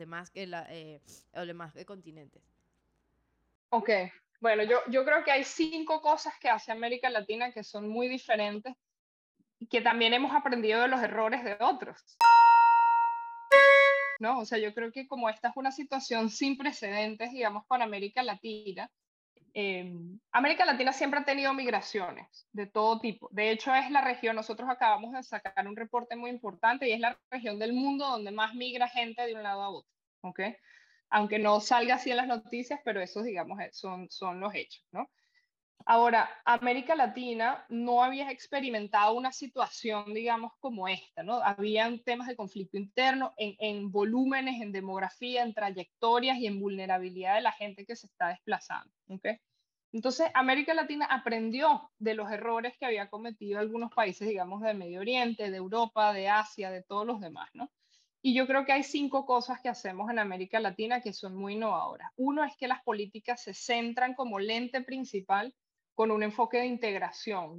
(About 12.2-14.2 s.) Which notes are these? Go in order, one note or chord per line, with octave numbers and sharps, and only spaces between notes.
A#5 F6
C#5 B6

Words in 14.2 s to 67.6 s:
¿no? O sea, yo creo que como esta es una situación sin precedentes, digamos, para América Latina, eh, América Latina siempre ha tenido migraciones de todo tipo. De hecho, es la región, nosotros acabamos de sacar un reporte muy importante y es la región del mundo donde más migra gente de un lado a otro. ¿ok? Aunque no salga así en las noticias, pero esos, digamos, eh, son, son los hechos. ¿no? Ahora, América Latina no había experimentado una situación, digamos, como esta, ¿no? Habían temas de conflicto interno en, en, volúmenes, en demografía, en trayectorias y en vulnerabilidad de la gente que se está desplazando, ¿ok? Entonces, América Latina aprendió de los errores que había cometido algunos países, digamos, del Medio Oriente, de Europa, de Asia, de todos los demás, ¿no? Y yo creo que hay cinco cosas que hacemos en América Latina que son muy innovadoras. Uno es que las políticas se centran como lente principal con un enfoque de integración,